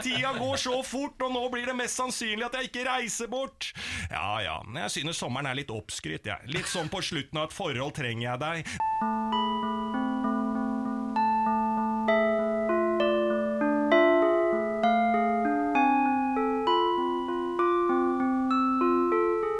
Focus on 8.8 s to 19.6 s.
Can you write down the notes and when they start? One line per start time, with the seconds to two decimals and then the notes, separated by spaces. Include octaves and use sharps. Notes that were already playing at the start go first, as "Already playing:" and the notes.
Already playing: A5
9.01 A3
9.32 G#4 B5
9.63 A3
9.94 C4
10.24 A3
10.55 C4
10.85 A3
11.16 A3 A5
11.46 A3
11.77 A3
12.08 G#4 E5
12.39 A3
12.69 F4
13.00 A3 D5
13.30 A3
13.61 D4
13.92 F4 E5
14.22 G#4
14.53 A3
14.83 A3 F5
15.14 G#4
15.45 D4
15.75 C4 G#5
16.06 C4
16.36 A4
16.67 F4 B5
16.98 C4
17.28 F4
17.59 F4 D6
17.89 C4
18.20 C4
18.51 C4 E6
18.81 F4
19.12 A4
19.43 G#4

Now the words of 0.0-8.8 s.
Tida går så fort, og nå blir det mest sannsynlig at jeg ikke reiser bort. Ja ja, jeg synes sommeren er litt oppskrytt, jeg. Litt sånn på slutten av et forhold trenger jeg deg.